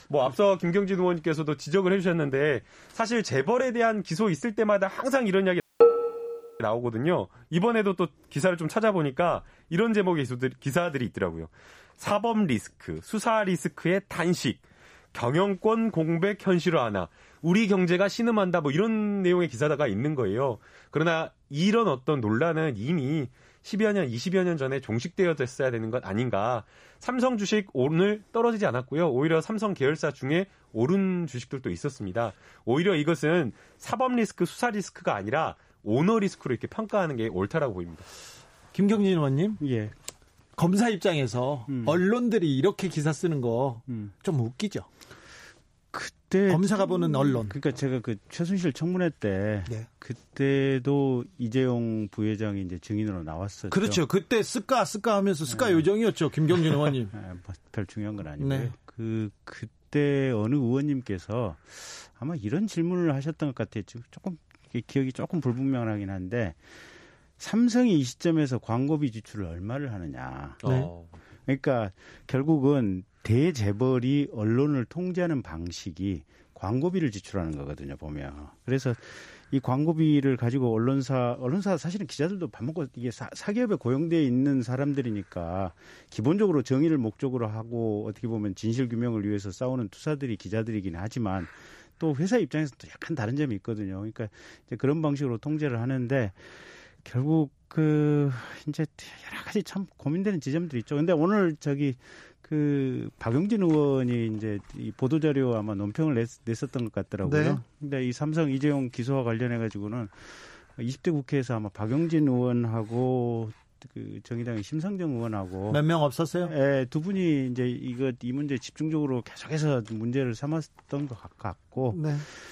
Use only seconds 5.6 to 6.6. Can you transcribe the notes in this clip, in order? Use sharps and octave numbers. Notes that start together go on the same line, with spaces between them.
A#4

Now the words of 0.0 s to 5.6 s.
뭐 앞서 김경진 의원님께서도 지적을 해주셨는데 사실 재벌에 대한 기소 있을 때마다 항상 이런 이야기